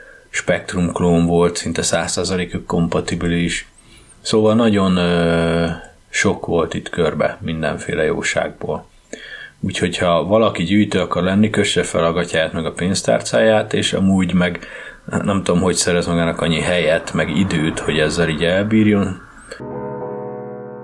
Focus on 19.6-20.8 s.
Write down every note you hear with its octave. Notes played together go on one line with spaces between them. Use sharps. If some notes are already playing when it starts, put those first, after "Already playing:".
Already playing: C#2 B2 G#3 B3 D#4
C#2 B2 G#3 B3
B2 G#3 B3 F#4